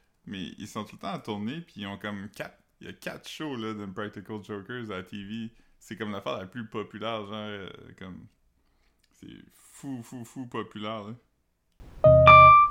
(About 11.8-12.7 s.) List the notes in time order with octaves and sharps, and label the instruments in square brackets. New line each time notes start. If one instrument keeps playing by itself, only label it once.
[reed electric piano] E2 C3 D#5
[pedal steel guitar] D6